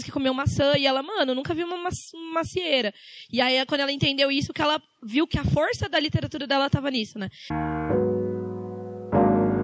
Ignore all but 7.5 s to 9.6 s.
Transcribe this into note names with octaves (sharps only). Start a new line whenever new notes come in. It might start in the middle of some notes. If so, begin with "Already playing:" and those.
Already playing: D#2 D#3 A#3
G#2 F#3 B3
G#1 G#2 F#3 A#3 D4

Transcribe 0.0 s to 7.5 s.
que comiam maçã, e ela, mano, nunca vi uma macieira. E aí, quando ela entendeu isso, que ela viu que a força da literatura dela estava nisso, né?